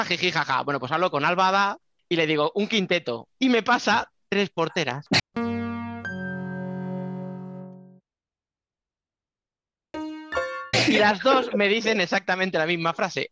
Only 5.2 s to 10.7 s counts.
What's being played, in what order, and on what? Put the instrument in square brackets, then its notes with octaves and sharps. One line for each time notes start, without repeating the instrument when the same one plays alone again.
[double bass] G2 [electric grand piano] A#3
[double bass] C#3 F#3 [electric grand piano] G6
[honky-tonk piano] D#4
C5 C#6 F6 A6